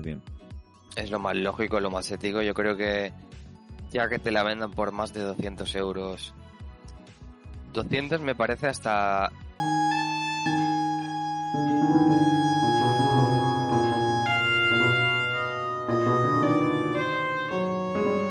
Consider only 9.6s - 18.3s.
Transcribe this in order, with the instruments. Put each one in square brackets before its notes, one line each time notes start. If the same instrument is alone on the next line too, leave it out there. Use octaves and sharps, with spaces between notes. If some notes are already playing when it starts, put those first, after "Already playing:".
Already playing: [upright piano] D#3 [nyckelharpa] G#5
[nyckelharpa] A5
[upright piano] D#3 [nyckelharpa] G#5
[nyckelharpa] G#5
[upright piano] D3
D3
D#3
E3
D#3
[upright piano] D3 [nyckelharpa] G#5
[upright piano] A#2
B2
C#3
C3
B2
[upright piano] A#2 [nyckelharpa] G#5
[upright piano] A#2
[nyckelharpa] F5
[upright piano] A#2
B2
[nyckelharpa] D#5
[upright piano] A#2 [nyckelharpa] D#5
[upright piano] B2
D3
D3
[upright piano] D#3 [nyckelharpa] D5
[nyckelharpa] C5
[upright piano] F#3 [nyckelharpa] C#5
[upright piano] G#3
G3